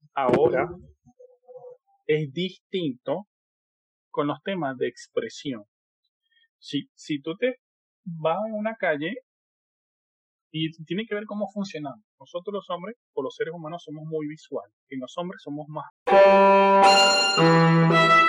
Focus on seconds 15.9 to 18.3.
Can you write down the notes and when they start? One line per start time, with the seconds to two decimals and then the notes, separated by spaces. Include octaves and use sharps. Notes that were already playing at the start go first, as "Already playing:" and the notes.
16.06 G3
16.84 F6
17.37 E3
17.93 E5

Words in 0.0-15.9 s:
Ahora es distinto con los temas de expresión. Si si tú te vas en una calle y tiene que ver cómo funcionamos. Nosotros los hombres o los seres humanos somos muy visuales y los hombres somos más